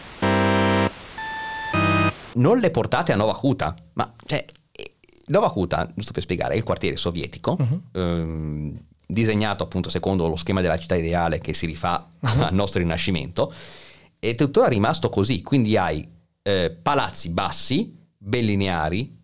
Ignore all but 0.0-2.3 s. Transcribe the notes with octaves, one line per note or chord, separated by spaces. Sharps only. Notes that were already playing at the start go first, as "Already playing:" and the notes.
G2 G3 C4 E4 A#4
A5
G2 E3 D#4 D#6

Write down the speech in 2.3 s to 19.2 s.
non le portate a Nova Huta. Ma, cioè, Nova Huta, giusto per spiegare, è il quartiere sovietico, uh-huh. ehm, disegnato appunto secondo lo schema della città ideale che si rifà uh-huh. al nostro rinascimento, è tuttora rimasto così, quindi hai eh, palazzi bassi, belli lineari,